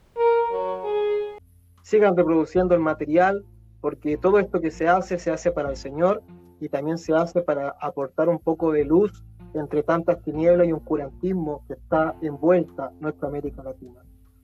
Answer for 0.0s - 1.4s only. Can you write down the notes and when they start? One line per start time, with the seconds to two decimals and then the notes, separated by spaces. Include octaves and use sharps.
0.16 A#4
0.51 F#3
0.84 G#4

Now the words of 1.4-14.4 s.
sigan reproduciendo el material, porque todo esto que se hace, se hace para el Señor y también se hace para aportar un poco de luz entre tantas tinieblas y un curantismo que está envuelta nuestra América Latina.